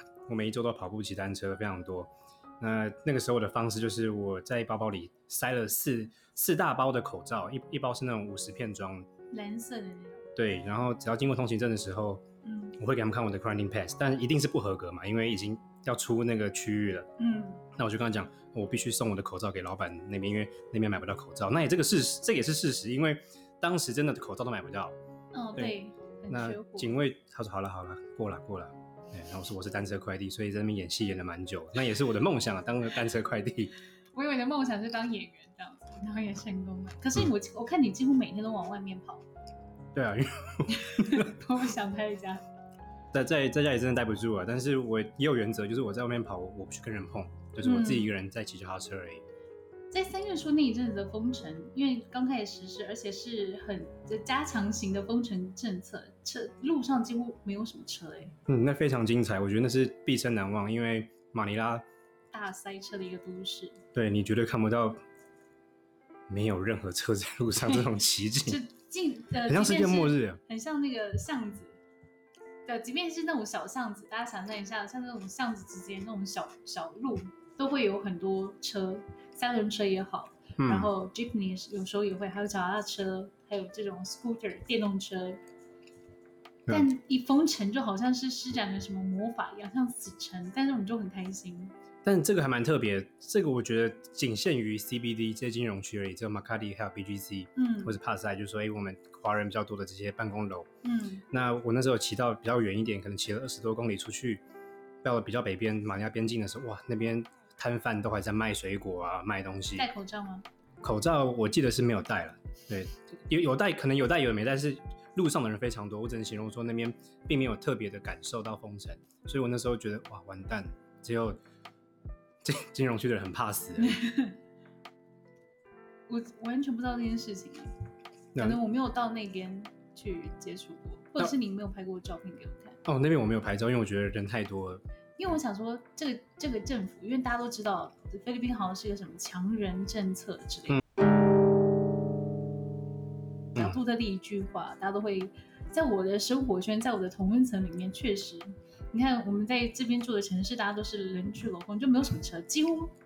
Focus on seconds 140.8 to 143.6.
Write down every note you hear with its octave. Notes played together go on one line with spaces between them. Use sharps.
G#2 D3 D#4 G4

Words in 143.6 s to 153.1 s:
只要杜特地一句话，大家都会在我的生活圈，在我的同温层里面，确实，你看我们在这边住的城市，大家都是人去楼空，就没有什么车，几乎